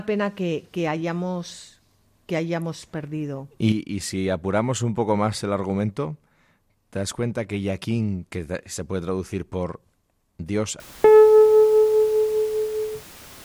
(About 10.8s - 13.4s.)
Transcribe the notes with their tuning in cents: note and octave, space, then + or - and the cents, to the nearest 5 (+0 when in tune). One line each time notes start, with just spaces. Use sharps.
A4 -35